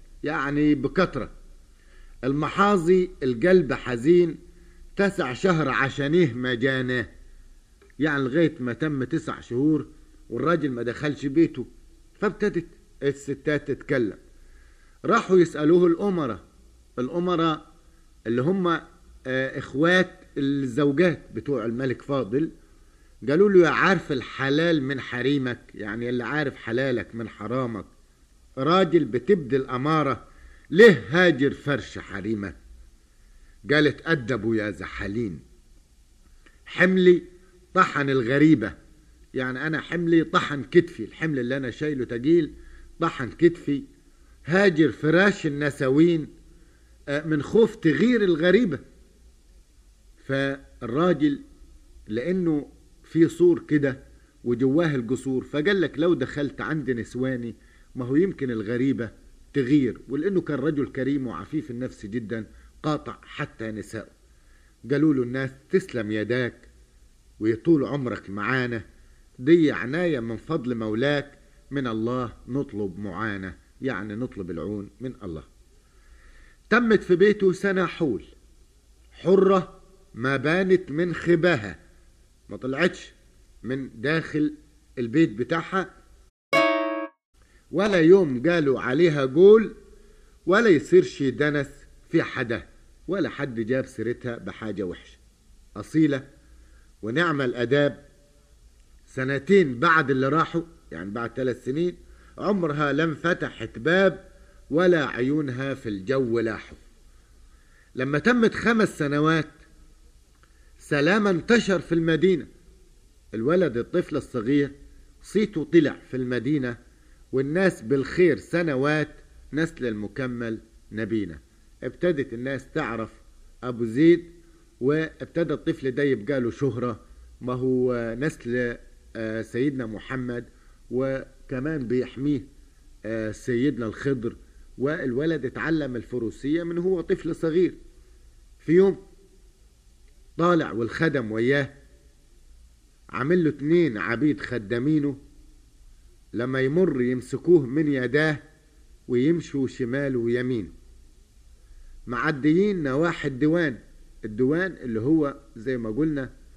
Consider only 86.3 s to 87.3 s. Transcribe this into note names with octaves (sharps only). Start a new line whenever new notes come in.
D#4 E4 C#5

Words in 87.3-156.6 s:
ولا يوم قالوا عليها قول ولا يصيرش دنس في حدا ولا حد جاب سيرتها بحاجة وحشة. أصيلة ونعم الأداب سنتين بعد اللي راحوا يعني بعد ثلاث سنين عمرها لم فتحت باب ولا عيونها في الجو لاحوا. لما تمت خمس سنوات سلام انتشر في المدينة. الولد الطفل الصغير صيته طلع في المدينة والناس بالخير سنوات نسل المكمل نبينا. ابتدت الناس تعرف أبو زيد وابتدى الطفل ده يبقى له شهرة ما هو نسل آه، سيدنا محمد وكمان بيحميه آه، سيدنا الخضر. والولد اتعلم الفروسية من هو طفل صغير. في يوم طالع والخدم وياه عامل له اتنين عبيد خدامينه. لما يمر يمسكوه من يداه ويمشوا شمال ويمين. معديين نواحي الديوان الديوان اللي هو زي ما قلنا